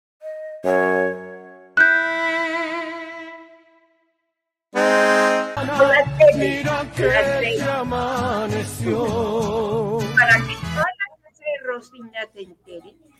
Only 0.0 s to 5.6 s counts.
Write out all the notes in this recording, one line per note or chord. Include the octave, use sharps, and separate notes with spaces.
D#5
F#2 C#5
E4 F#6 G6
G#3 C4 D#4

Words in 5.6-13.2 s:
Mira que amaneció. Para que toda la clase de Rosina se entere,